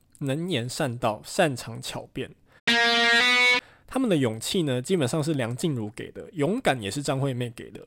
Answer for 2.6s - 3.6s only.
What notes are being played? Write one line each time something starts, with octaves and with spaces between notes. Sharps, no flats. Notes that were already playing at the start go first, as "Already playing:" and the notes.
A#3
B3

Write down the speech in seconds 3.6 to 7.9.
他们的勇气呢，基本上是梁静茹给的，勇敢也是张惠妹给的。